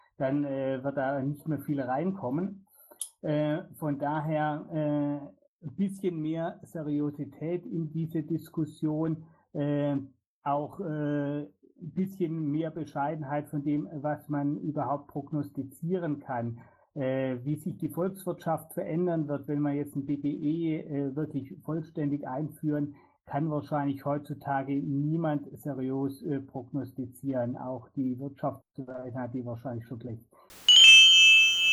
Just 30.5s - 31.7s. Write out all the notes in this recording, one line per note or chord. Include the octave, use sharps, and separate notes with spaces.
F#7
G7
E7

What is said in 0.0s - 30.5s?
dann äh, wird da nicht mehr viel reinkommen. Äh, von daher äh, ein bisschen mehr Seriosität in diese Diskussion, äh, auch ein bisschen mehr Bescheidenheit von dem, was man überhaupt prognostizieren kann wie sich die Volkswirtschaft verändern wird, wenn wir jetzt ein BGE äh, wirklich vollständig einführen, kann wahrscheinlich heutzutage niemand seriös äh, prognostizieren. Auch die Wirtschaftsweise hat die wahrscheinlich schon gleich